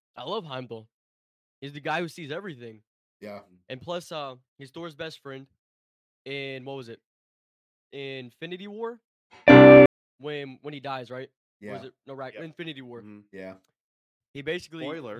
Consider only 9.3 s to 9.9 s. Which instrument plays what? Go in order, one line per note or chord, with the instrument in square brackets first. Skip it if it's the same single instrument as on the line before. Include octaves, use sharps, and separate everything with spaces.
[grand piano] C2 C3 G3 D4 [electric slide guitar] D5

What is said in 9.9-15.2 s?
when when he dies, right? Or Yeah. is it no right? Yep. Infinity War. Mhm. Yeah. He basically Spoiler.